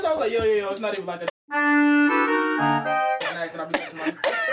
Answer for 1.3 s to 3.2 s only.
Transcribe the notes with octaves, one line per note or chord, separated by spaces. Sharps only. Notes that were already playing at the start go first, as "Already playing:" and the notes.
D4
D4 E4 F#4 G4 A4 B4
D#4 F#4 A#4
D3 A#3 D4 D#5 G#5 A#5
C5 D#5 G5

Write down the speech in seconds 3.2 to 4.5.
It's an accident. I'll be texting my.